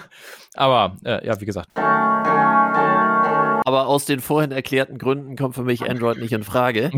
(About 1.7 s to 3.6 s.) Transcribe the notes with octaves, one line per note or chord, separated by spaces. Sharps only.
D#3 F#3 A3 C#4 A5
D#3 F#3 A3 C#4 G#5
D#3 F#3 A3 C#4 A5
D#3 F#3 A3 C#4 A5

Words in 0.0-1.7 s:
Aber äh, ja, wie gesagt.